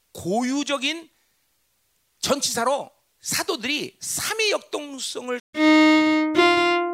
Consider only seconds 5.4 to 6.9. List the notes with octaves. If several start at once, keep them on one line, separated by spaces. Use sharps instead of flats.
D#4
F4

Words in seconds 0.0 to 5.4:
고유적인 전치사로 사도들이 삼위 역동성을